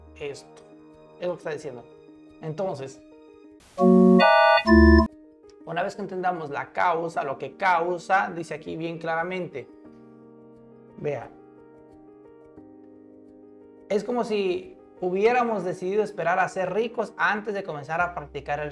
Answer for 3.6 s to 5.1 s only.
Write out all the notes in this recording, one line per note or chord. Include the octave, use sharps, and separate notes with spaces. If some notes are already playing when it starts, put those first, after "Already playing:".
F#3 A#3 F#4
D#5 E5 G#5 A#5 D6 F#6
D2 A3 E4 F4 A6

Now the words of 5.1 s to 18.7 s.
una vez que entendamos la causa, lo que causa, dice aquí bien claramente. Vea. Es como si hubiéramos decidido esperar a ser ricos antes de comenzar a practicar el